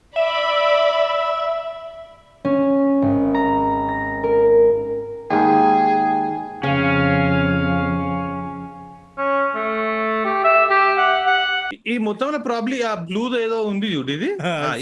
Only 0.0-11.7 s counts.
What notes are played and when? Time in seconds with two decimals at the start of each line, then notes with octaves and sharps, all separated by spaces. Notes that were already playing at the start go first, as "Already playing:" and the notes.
0.16 D5 E5 B5
2.45 C#4
3.02 G#1
3.35 A#5
3.89 A#6
4.24 A#4
5.30 D#2 G#2 G#4 G5
6.63 F2 C#3 C#4 F5
9.18 C#4
9.55 A3
10.25 G4
10.44 E5
10.70 G4
10.98 F#5
11.27 F#5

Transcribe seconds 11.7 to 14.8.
ఈ మొత్తంలో ప్రాబ్లీ ఆ బ్లూ ఏదో ఉంది చూడు ఇది.